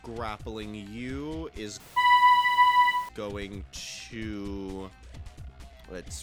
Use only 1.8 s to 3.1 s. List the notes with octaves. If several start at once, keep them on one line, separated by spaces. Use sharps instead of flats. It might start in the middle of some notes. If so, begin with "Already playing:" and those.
B5